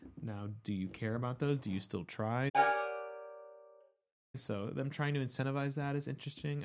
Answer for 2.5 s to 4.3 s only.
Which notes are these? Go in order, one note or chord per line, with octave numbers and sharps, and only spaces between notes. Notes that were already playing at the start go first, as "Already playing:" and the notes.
G4 A#4 C#5 D5 F#5 G#5